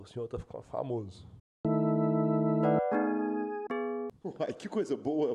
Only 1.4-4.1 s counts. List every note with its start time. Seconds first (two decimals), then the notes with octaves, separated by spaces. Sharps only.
1.65 D#3 A3 E4
2.63 B4 D5 F#5
2.92 A3 B3 D#4 G#4
3.70 B3 G#4